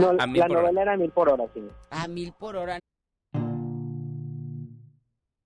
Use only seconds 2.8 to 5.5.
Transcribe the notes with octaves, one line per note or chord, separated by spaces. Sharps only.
A#2 D3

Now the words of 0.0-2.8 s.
No, la novela era a mil por hora, sí. A mil por hora.